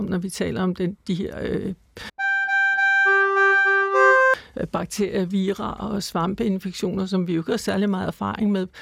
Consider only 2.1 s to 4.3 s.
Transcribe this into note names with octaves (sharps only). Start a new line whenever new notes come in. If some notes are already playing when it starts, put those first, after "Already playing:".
G5
G5
G5
G4
G5
G4
C5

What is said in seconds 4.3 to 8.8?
bakterier, virer og svampeinfektioner, som vi jo ikke har særlig meget erfaring med.